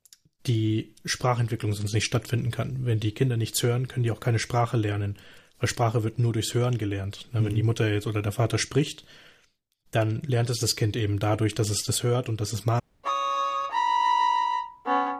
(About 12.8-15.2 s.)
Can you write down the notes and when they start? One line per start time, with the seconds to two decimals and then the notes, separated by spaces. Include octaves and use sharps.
13.04 C#5 D#6
13.71 A#5 B5
14.86 B3 C#4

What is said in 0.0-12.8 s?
die Sprachentwicklung sonst nicht stattfinden kann. Wenn die Kinder nichts hören, können die auch keine Sprache lernen, weil Sprache wird nur durchs Hören gelernt. Mhm. Wenn die Mutter jetzt oder der Vater spricht, dann lernt es das Kind eben dadurch, dass es das hört und dass es mal